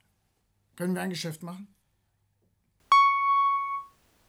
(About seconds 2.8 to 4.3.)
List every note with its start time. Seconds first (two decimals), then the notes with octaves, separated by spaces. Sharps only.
2.92 C#6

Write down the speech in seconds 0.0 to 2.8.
können wir ein Geschäft machen?